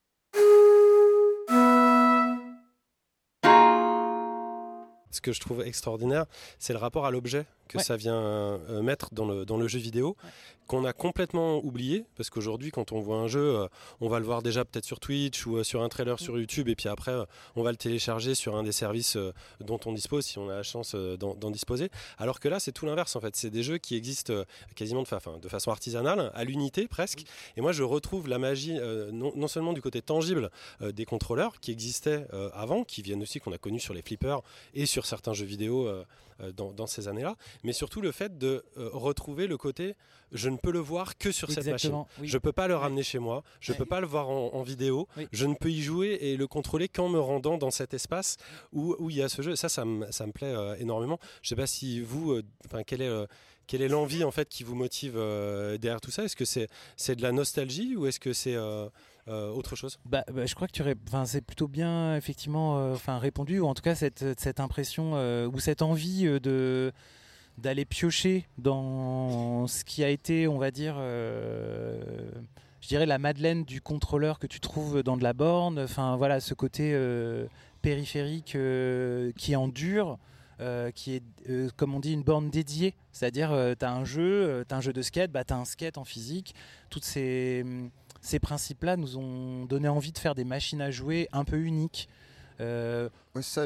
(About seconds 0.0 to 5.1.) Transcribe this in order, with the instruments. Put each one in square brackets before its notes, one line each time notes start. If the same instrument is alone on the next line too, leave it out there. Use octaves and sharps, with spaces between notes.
[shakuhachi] G#4
[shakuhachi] B3 [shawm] E5
[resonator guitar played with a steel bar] A#3 D#4 F4 F#4 G#4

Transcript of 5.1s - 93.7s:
Ce que je trouve extraordinaire, c'est le rapport à l'objet que ça vient euh, mettre dans le, dans le jeu vidéo, qu'on a complètement oublié, parce qu'aujourd'hui, quand on voit un jeu, euh, on va le voir déjà peut-être sur Twitch ou euh, sur un trailer sur YouTube, et puis après, on va le télécharger sur un des services dont on dispose, si on a la chance d'en disposer. Alors que là, c'est tout l'inverse, en fait. C'est des jeux qui existent quasiment de, fa de façon artisanale, à l'unité presque. Et moi, je retrouve la magie, non, non, seulement du côté tangible des contrôleurs qui existaient avant, qui viennent aussi, qu'on a connus sur les flippers et sur certains jeux vidéo dans, dans ces années-là, mais surtout le fait de euh, retrouver le côté je ne peux le voir que sur cette machine. Je peux pas le ramener chez moi, je ne peux pas le voir en, vidéo, je ne peux y jouer et le contrôler qu'en me rendant dans cet espace où, où il y a ce jeu. Ça, ça me, ça me plaît euh, énormément. Je sais pas si vous, euh, enfin, quelle est quelle est l'envie en fait qui vous motive derrière tout ça? Est-ce que c'est c'est de la nostalgie ou est-ce que c'est autre chose? Bah, bah, je crois que tu enfin c'est plutôt bien effectivement enfin répondu ou en tout cas cette cette impression ou cette envie de d'aller piocher dans ce qui a été, on va dire, euh, je dirais la Madeleine du contrôleur que tu trouves dans de la borne. Enfin voilà, ce côté euh, périphérique euh, qui endure. qui est, comme on dit, une borne dédiée. C'est-à-dire, tu as un jeu, tu as un jeu de skate, bah, tu as un skate en physique. Toutes ces, ces principes-là nous ont donné envie de faire des machines à jouer un peu uniques. Euh... Oui, ça.